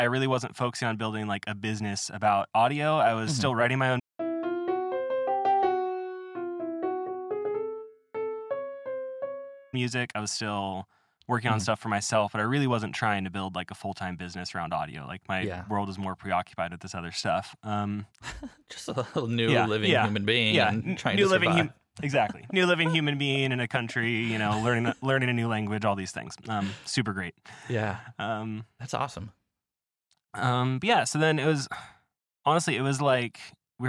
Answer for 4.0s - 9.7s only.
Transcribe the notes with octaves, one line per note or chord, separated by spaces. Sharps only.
E4
F4
F#4
C5
C5
G4
G4
F#4
F4
E4
F#4
F#4
G#4
G#4
A4
A4
C#5
C5
C#5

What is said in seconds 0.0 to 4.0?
I really wasn't focusing on building like a business about audio. I was Mhm. still writing my own